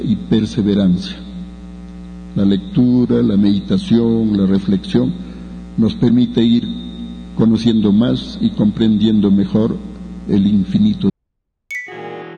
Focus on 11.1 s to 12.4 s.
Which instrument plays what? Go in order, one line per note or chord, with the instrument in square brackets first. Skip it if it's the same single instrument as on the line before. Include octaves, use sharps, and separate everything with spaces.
[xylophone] B6 C#7
[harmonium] A#2 G#4 [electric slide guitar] E3 F#4